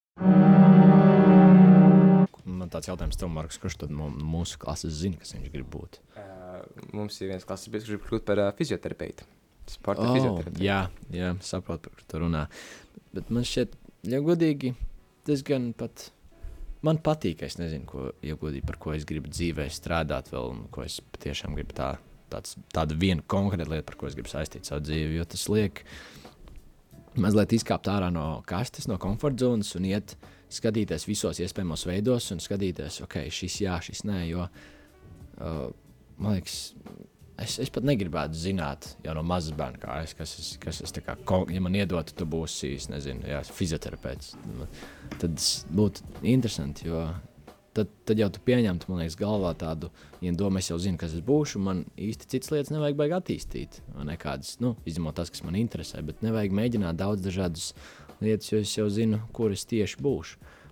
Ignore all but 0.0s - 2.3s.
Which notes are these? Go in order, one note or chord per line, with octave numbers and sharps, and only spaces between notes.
D#3 F#3 G3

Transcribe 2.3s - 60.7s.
man tāds jautājums tev, Marks, kurš tad mūsu klases zina, kas viņš grib būt? Uh, mums ir viens klases biedrs, kurš grib kļūt par uh, fizioterapeitu. Sporta Oh, fizioterapeitu. jā, jā, saprotu, par ko tu runā. Bet man šķiet, ja godīgi, diezgan pat. Man patīk, es nezinu, ko, ja godīgi, par ko es gribu dzīvē strādāt, vēl, un ko es patiešām gribu tā, tāds, tādu vienu konkrētu lietu, par ko es gribu saistīt savu dzīvi. Jo tas liek mazliet izkāpt ārā no kastes, no komforta zonas un iet skatīties visos iespējamos veidos un skatīties, ok, šis jā, šis nē. Jo, uh, man liekas, es, es pat negribētu zināt, jau no mazas bērna kājas, kas es, kas es kā, ja man iedotu, tu būsi, nezinu, jā, fizioterapeits. Tad tas būtu interesanti, jo tad, tad jau tu pieņemtu, man liekas, galvā tādu, ja domu, es jau zinu, kas es būšu, man īsti citas lietas nevajag baigi attīstīt. Nekādas, nu, izņemot tas, kas man interesē, bet nevajag mēģināt daudz dažādas lietas, jo es jau zinu, kur es tieši būšu.